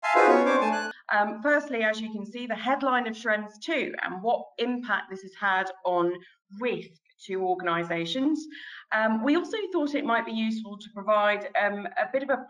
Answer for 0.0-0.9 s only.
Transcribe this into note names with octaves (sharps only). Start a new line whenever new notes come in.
E5 F5 G#5 A5 C6
D#4 F4 F#4 G#4 B4 C5
B3 C#4 C#5
C4 D4 C5 C#5 D6
A3 G#5 A5
F#6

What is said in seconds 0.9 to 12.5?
Um, firstly, as you can see, the headline of Schrems 2 and what impact this has had on risk to organisations. Um, we also thought it might be useful to provide um, a bit of a